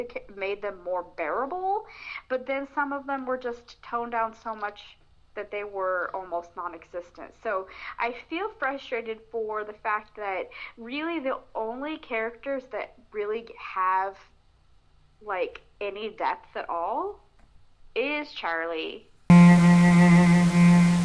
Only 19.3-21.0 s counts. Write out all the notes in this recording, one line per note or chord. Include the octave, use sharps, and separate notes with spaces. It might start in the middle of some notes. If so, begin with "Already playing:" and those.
Already playing: F3
F3
F3